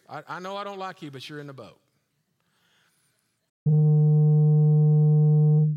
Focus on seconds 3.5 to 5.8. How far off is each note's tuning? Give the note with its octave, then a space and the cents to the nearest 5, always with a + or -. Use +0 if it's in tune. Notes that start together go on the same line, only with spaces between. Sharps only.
D#3 -45